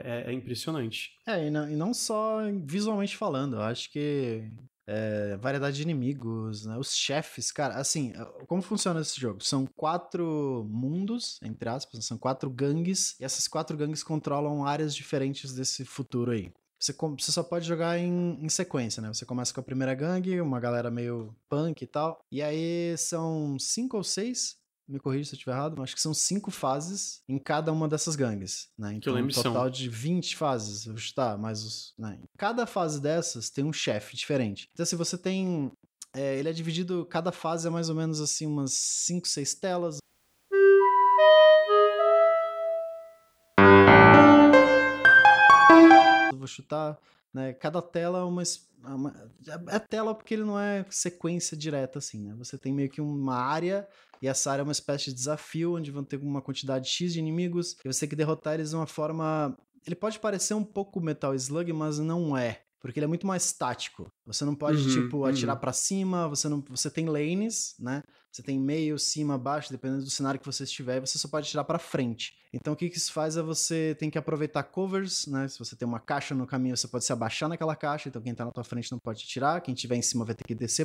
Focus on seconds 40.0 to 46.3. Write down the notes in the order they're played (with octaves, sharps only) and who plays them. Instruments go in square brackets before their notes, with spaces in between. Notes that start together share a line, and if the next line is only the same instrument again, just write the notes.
[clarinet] G4
B5
D#5
G#4
E5
[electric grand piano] G2
A1
D4
C5
G6
G#5
C#6
E4
G5